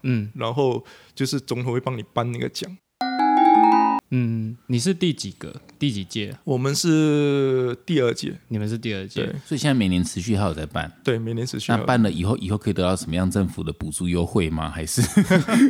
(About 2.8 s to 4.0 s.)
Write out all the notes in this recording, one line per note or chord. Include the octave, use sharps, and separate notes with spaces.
C4 F#5
D#4 G#5
E4 G5
G#5
A3 A5
A#5
C#4 B5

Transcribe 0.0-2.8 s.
嗯然后就是总统会帮你颁那个奖。